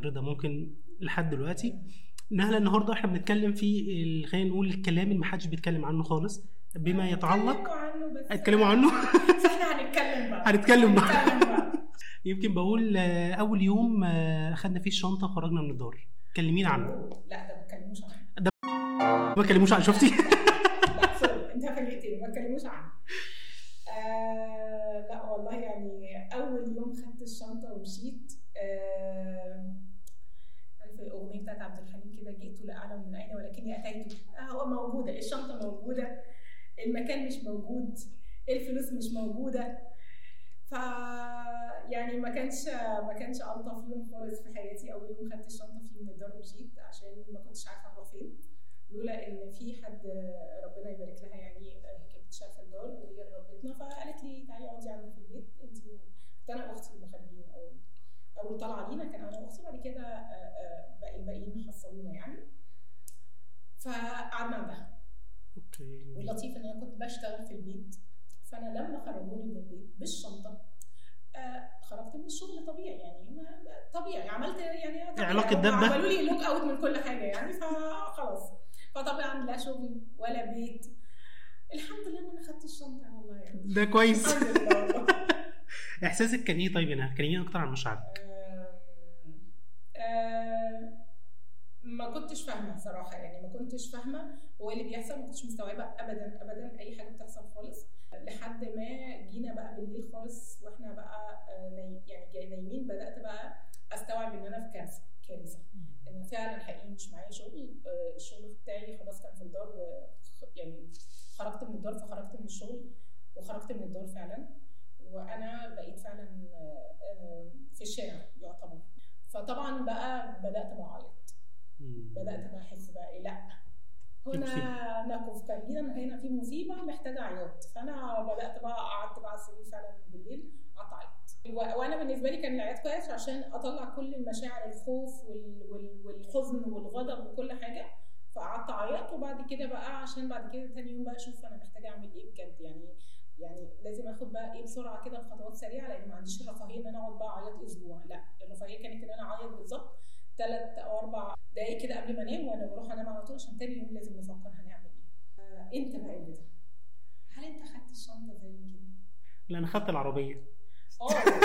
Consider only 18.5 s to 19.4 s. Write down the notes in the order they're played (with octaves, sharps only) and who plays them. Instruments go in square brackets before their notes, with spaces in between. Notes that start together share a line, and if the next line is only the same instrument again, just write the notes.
[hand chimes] C4 [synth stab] A#5 C#6
[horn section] A#2 D#3 [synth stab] D5 F5 [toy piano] G5